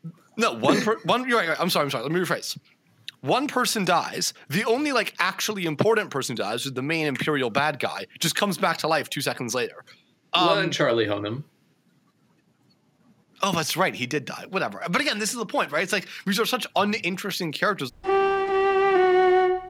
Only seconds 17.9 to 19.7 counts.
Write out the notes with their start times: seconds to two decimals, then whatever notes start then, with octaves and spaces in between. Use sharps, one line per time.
18.07 G4
18.51 G4
18.95 F#4